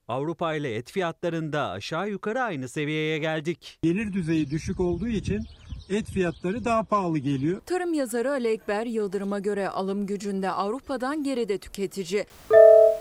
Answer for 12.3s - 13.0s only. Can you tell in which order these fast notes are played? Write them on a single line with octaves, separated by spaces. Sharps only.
A4 E5 D#5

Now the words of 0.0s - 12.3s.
Avrupa ile et fiyatlarında aşağı yukarı aynı seviyeye geldik. Gelir düzeyi düşük olduğu için et fiyatları daha pahalı geliyor. Tarım yazarı Ali Ekber Yıldırım'a göre alım gücünde Avrupa'dan geride tüketici.